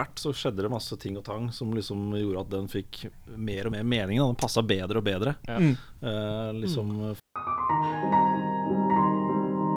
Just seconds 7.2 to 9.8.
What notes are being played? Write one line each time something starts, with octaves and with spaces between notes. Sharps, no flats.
D#6
D6
C6
D#3 A#5
G#5
G3 C4 D#4
A#5
D#3
G3 C4 D#4
A#5
D#3 C6
G3 C4 D#4
D#3